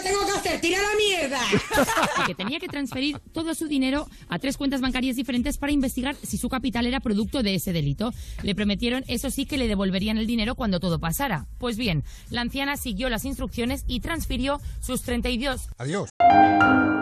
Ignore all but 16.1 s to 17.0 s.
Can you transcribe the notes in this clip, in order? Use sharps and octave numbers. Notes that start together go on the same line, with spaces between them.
F5
G#2 G5
G#2 F6